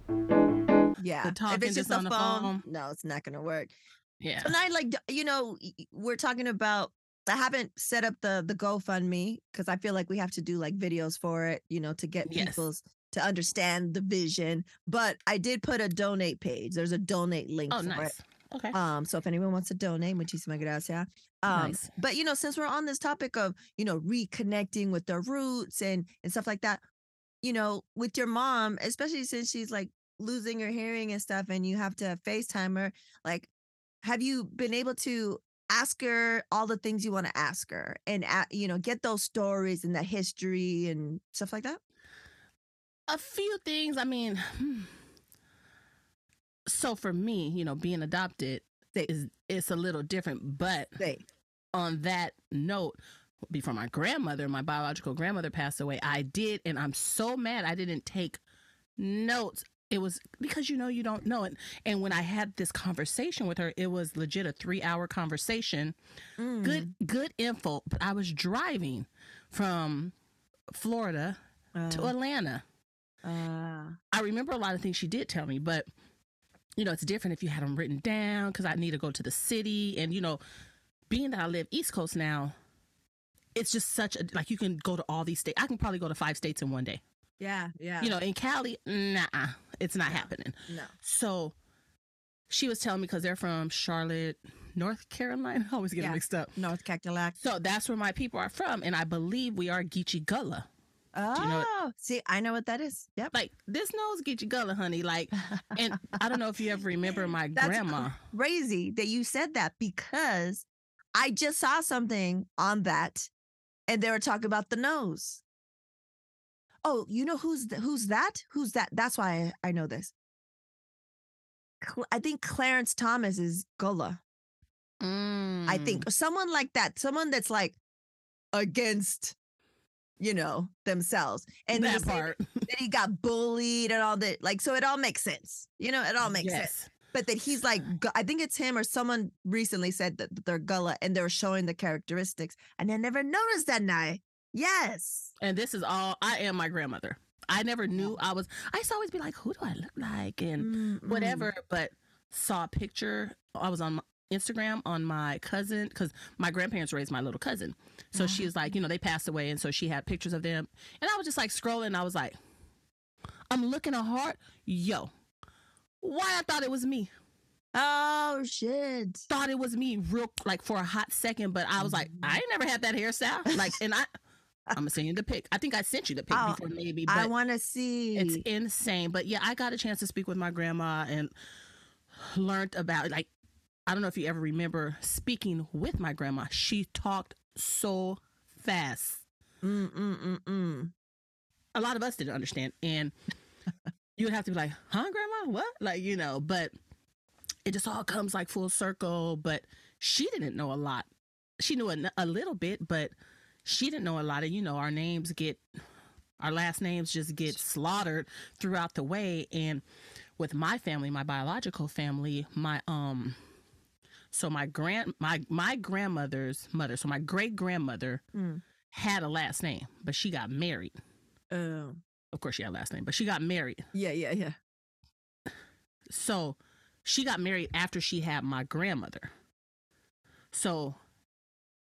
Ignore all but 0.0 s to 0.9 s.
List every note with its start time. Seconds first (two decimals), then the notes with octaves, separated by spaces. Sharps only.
0.09 A2
0.29 E3 G#3 D4
0.48 A2
0.68 E3 G#3 D4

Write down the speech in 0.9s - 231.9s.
Yeah. the if it's just just a on the phone, phone. no, it's not gonna work. yeah, And I like you know we're talking about. I haven't set up the the GoFundMe because I feel like we have to do like videos for it, you know, to get Yes. people's to understand the vision. But I did put a donate page. There's a donate link oh for nice. it. Okay, Um, so if anyone wants to donate, muchísimas gracias. Um, Nice. but you know, since we're on this topic of you know reconnecting with their roots and and stuff like that, you know, with your mom, especially since she's like losing her hearing and stuff, and you have to FaceTime her, like, have you been able to ask her all the things you want to ask her and you know get those stories and that history and stuff like that? a few things. I mean, hmm. so for me, you know, being adopted is it's a little different, but on that note, before my grandmother, my biological grandmother passed away, I did, and I'm so mad I didn't take notes. It was because you know you don't know it. And when I had this conversation with her, it was legit a three hour conversation. mm, Good good info. But I was driving from Florida to Atlanta. uh, I remember a lot of things she did tell me, but you know, it's different if you had them written down because I need to go to the city. And, you know, being that I live East Coast now, it's just such a, like you can go to all these states. I can probably go to five states in one day. yeah, yeah, You know, in Cali, nah, it's not happening. no, So she was telling me because they're from Charlotte, North Carolina. I always get Yeah. mixed up. North Cackalack. So that's where my people are from. And I believe we are Geechee Gullah. Oh, you know oh, see, I know what that is. Yep. Like this nose Geechee Gullah, honey. Like, and I don't know if you ever remember my That's grandma. crazy that you said that because I just saw something on that and they were talking about the nose. Oh, you know who's th- who's that? Who's that? That's why I, I know this. Cl- I think Clarence Thomas is Gullah. I Mm. think someone like that, someone that's like against, you know, themselves. And that he part. that he got bullied and all that. Like, so it all makes sense. You know, it all makes sense yes. But that he's like I think it's him or someone recently said that they're gullah and they were showing the characteristics and I never noticed that night. Yes. And this is all I am my grandmother. I never knew I was I used to always be like, who do I look like? And Mm-mm. whatever, but saw a picture. I was on my Instagram on my cousin because my grandparents raised my little cousin. So she uh-huh. was like, you know, they passed away. And so she had pictures of them. And I was just like scrolling. And I was like, I'm looking at heart. Yo, why I thought it was me. Oh shit. Thought it was me real like for a hot second. But I was like, I ain't never had that hairstyle. Like, and I, I'm gonna send you the pic. I think I sent you the pic Oh, before maybe. But I want to see. it's insane. But yeah, I got a chance to speak with my grandma and learned about like I don't know if you ever remember speaking with my grandma. She talked so fast. mm, mm, mm, mm. A lot of us didn't understand. And you would have to be like, huh, grandma? What? Like, you know, but it just all comes like full circle. But she didn't know a lot. She knew a, a little bit, but she didn't know a lot of, you know, our names get, our last names just get slaughtered throughout the way. And with my family, my biological family, my, um, so my grand, my, my grandmother's mother, so my great grandmother Mm. had a last name, but she got married. Oh. Of course, she had last name, but she got married. Yeah, yeah, yeah. So she got married after she had my grandmother. So